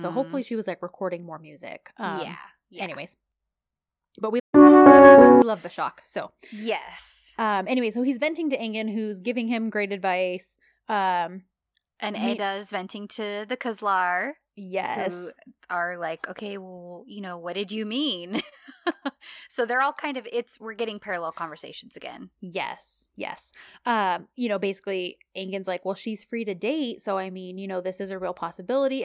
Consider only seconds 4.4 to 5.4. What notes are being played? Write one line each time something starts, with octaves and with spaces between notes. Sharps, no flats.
D4 F#4
F#4
C#4 C#5
F#4
B3 F#4